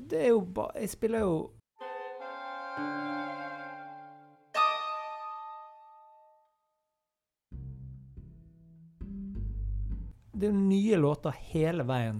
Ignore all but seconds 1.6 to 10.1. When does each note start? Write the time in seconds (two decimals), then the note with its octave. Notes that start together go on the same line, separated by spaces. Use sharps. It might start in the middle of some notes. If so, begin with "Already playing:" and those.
1.79 B3 G#4 C5 A5
2.20 C#4 C5 F5 G5
2.77 D3
4.54 D#5 A5 D6 D#6
7.52 C2
8.17 E3
9.01 G3
9.35 G1 G2
9.90 E3 D4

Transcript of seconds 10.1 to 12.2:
det er jo nye låter hele veien